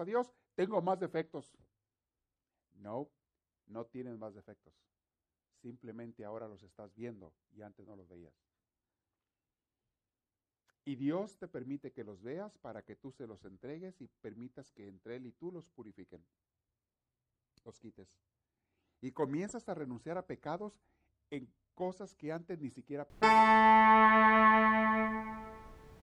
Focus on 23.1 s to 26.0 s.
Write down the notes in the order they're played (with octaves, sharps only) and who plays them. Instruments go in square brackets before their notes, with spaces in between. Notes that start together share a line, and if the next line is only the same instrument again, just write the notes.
[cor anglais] A3 [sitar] A4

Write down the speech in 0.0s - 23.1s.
Dios, tengo más defectos. No, no tienes más defectos. Simplemente ahora los estás viendo y antes no los veías. Y Dios te permite que los veas para que tú se los entregues y permitas que entre Él y tú los purifiquen, los quites. Y comienzas a renunciar a pecados en cosas que antes ni siquiera